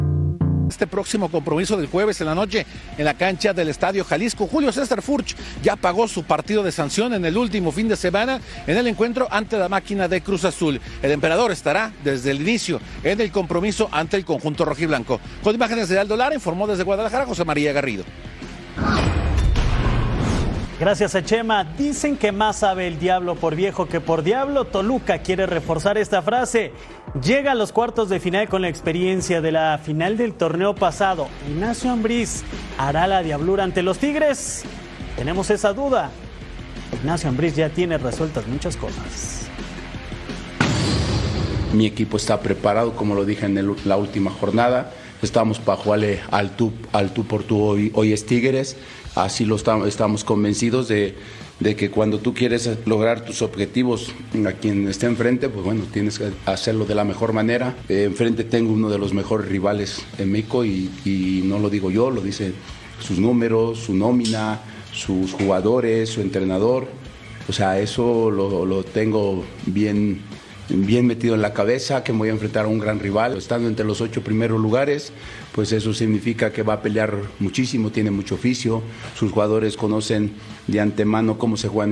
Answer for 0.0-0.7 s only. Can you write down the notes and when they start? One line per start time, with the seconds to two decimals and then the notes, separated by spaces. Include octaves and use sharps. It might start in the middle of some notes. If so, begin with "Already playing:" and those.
Already playing: F2 D3 F3
0.40 F2 D3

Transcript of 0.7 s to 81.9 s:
este próximo compromiso del jueves en la noche en la cancha del Estadio Jalisco. Julio César Furch ya pagó su partido de sanción en el último fin de semana en el encuentro ante la máquina de Cruz Azul. El emperador estará desde el inicio en el compromiso ante el conjunto rojiblanco. Con imágenes de Aldo Lara informó desde Guadalajara José María Garrido. Gracias a Chema. Dicen que más sabe el diablo por viejo que por diablo. Toluca quiere reforzar esta frase. Llega a los cuartos de final con la experiencia de la final del torneo pasado. Ignacio Ambriz hará la diablura ante los Tigres. Tenemos esa duda. Ignacio Ambriz ya tiene resueltas muchas cosas. Mi equipo está preparado, como lo dije en la última jornada. Estamos para jugarle al tú, al tú por tú hoy es Tigres. Así lo estamos, convencidos de, de que cuando tú quieres lograr tus objetivos a quien esté enfrente, pues bueno, tienes que hacerlo de la mejor manera. Eh, enfrente tengo uno de los mejores rivales en México y, y no lo digo yo, lo dicen sus números, su nómina, sus jugadores, su entrenador. O sea, eso lo, lo tengo bien, bien metido en la cabeza, que me voy a enfrentar a un gran rival. Estando entre los ocho primeros lugares, pues eso significa que va a pelear muchísimo, tiene mucho oficio, sus jugadores conocen de antemano cómo se juegan